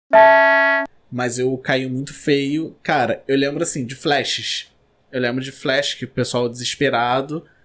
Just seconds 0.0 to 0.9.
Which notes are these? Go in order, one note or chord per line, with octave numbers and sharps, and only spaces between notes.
C#4 E5 A5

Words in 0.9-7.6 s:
mas eu caí muito feio. Cara, eu lembro assim de flashes. Eu lembro de flash que o pessoal desesperado